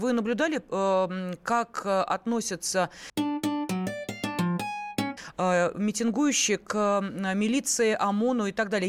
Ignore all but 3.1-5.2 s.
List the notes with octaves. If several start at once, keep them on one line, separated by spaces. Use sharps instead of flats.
D4
D4
F#3
D5
F5
D4
F3
G#5
C#4